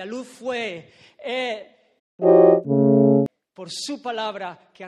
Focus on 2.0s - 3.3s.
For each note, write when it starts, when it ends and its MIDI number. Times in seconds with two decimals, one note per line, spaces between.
2.22 2.54 53
2.22 2.54 64
2.22 2.54 66
2.22 2.54 67
2.22 2.54 73
2.22 2.54 75
2.66 3.22 49
2.66 3.22 57